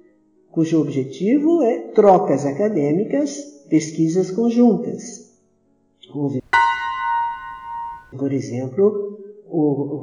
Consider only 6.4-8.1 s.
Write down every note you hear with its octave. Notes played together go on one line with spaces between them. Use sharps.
A#5 C6 F#6 B6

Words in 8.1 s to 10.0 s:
por exemplo, o,